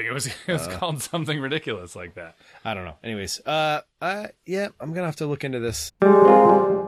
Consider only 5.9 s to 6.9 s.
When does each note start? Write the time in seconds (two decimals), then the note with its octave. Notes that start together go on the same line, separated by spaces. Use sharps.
6.02 G3 G#3
6.25 C4 F4 A#4
6.49 G3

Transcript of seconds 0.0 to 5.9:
It was, it was called something ridiculous like that. I don't know. Anyways, uh, uh, yeah, I'm gonna have to look into this.